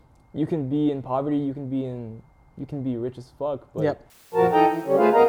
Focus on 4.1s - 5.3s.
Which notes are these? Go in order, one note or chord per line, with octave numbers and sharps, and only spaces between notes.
F#2 A#2 F3 F#4 A#4 A5
E3 D#4 A4 D#5 G5 A#5
E3
D3 G3 C#4
A3 F4 G#4 B4 C5 F5
D2 B3 A#4 D#5 F5 A#5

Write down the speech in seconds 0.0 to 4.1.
you can be in poverty. You can be in you can be rich as fuck, but Yep.